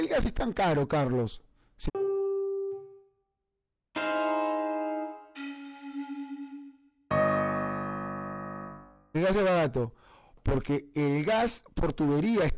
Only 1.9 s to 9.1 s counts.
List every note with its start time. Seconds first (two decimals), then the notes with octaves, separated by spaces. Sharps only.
1.95 G4
3.96 D#4 E4 G#4 C5 F5
5.36 C#4
7.11 G1 D#5 C#6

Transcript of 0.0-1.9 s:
el gas es tan caro, Carlos? Si